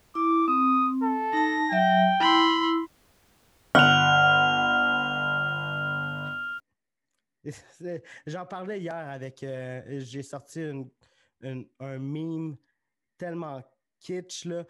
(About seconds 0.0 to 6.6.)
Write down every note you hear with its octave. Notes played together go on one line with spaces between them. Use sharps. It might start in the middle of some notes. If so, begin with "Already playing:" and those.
E4 D6
C4 D#6
A4
D#4 A5 A#6
F#3 E5 G5
E4 B5 C6 E6
G1 F#5 F6 F7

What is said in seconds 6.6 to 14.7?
J'en parlais hier avec. Euh, j'ai sorti un meme tellement kitsch.